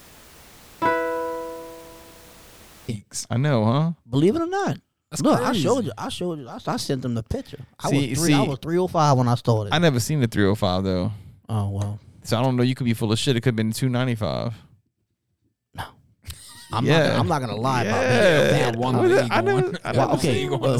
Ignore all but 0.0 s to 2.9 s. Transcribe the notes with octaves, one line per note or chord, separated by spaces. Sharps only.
E4 B4